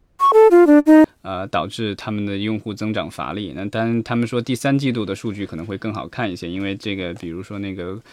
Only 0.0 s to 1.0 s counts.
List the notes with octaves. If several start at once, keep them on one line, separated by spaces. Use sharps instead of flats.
C#6
A4
F4
D4
D#4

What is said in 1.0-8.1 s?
呃，导致他们的用户增长乏力。那当然，他们说第三季度的数据可能会更好看一些，因为这个，比如说那个